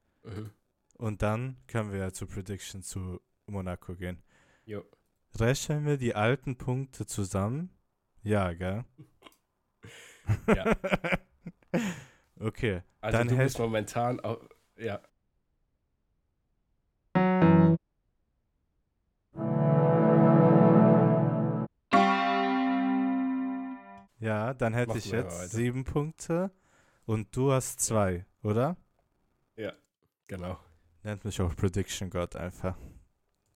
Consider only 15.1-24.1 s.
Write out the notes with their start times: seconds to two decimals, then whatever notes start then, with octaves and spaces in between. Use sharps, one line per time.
17.15 F#3
17.42 F#2 E3
19.37 B2 D3 E3 F#3 A3
21.93 G3 C4 F5 G5 C#6